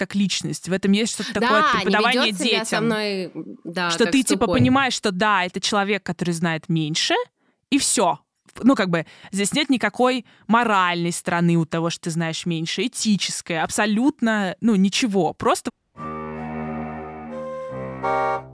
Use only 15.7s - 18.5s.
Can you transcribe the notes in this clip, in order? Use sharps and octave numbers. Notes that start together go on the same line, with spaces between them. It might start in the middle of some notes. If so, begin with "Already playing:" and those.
D#2 D6
F#5
C5
C2
G4 A#4 C#5 D#5